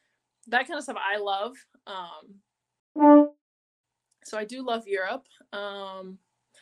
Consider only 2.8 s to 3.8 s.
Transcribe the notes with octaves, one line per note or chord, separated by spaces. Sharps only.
D4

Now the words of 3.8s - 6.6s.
so I do love Europe. Um,